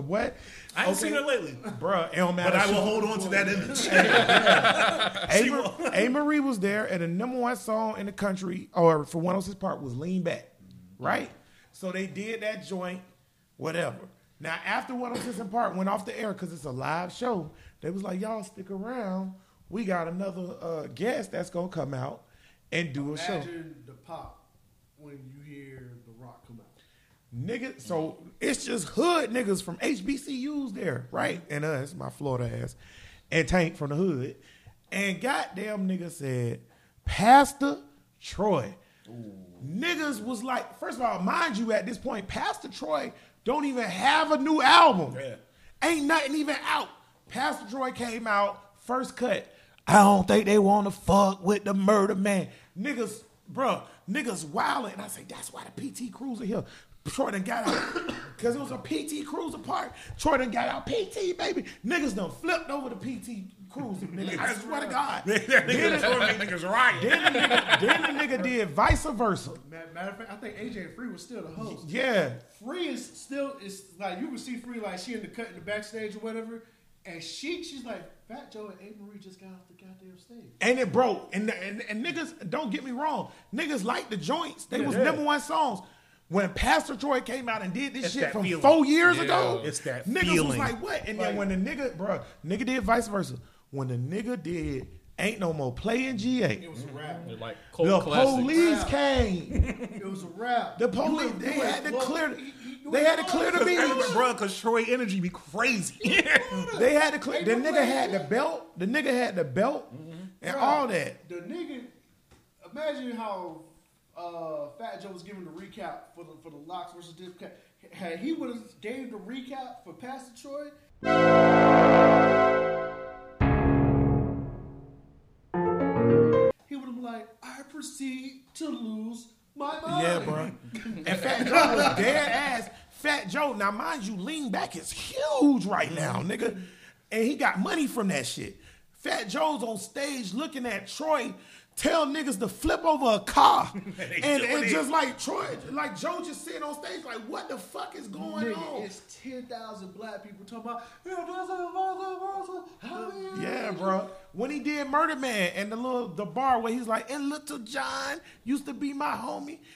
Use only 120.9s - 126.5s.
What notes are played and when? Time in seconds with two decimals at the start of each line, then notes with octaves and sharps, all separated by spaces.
121.03 A1 C5 E5 F#5
123.40 D#1 C#2 C#4
125.54 F3
125.65 A4
125.80 C#4
125.96 A#2
126.10 D#3
126.33 C5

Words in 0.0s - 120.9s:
What? I ain't seen her lately, Bruh, it don't matter. but I will hold on to that image. A. A. Marie was there, and the number one song in the country, or for 106 Park, was Lean Back, right? So they did that joint, whatever. Now, after 106 and Park went off the air because it's a live show, they was like, y'all stick around. We got another uh, guest that's going to come out and do a show. Imagine the pop when you hear The Rock come out. Nigga, so it's just hood niggas from HBCUs there, right? And us, my Florida ass, and Tank from the hood. And goddamn nigga said, Pastor Troy. Niggas was like, first of all, mind you, at this point, Pastor Troy don't even have a new album. Yeah. Ain't nothing even out. Pastor Troy came out, first cut. I don't think they want to fuck with the murder man. Niggas, bruh, niggas wildin'. And I say, that's why the PT Cruiser here. Troy done got out. Because it was a PT Cruiser park. Troy done got out PT, baby. Niggas done flipped over the PT Cruiser, nigga. I swear to God. that nigga Troy make niggas riot. Then the nigga, then the nigga did vice versa. Matter of fact, I think AJ Free was still the host. Yeah. Free is still is like you can see Free like she in the cut in the backstage or whatever, and she she's like Fat Joe and A Marie just got off the goddamn stage. And it broke. And, and and niggas, don't get me wrong, niggas like the joints. They was Yeah. number one songs. When Pastor Troy came out and did this It's shit from feeling. four years Yeah. ago, It's that niggas was like, what? And then when the nigga, bro, nigga did vice versa. When the nigga did Ain't No More Playing GA, It was a rap. They're like the cult classics. police Rap. came. It was a rap. The police, ain't- they you had to clear, you- you- you they had to clear the look. beach. bro, because Troy energy be crazy. They had to clear. Ain't The no nigga had the belt. The nigga had the belt and all that. The nigga, imagine how uh, Fat Joe was giving the recap for the for the LOX versus Dipset. Had he would have gave the recap for Pastor Troy,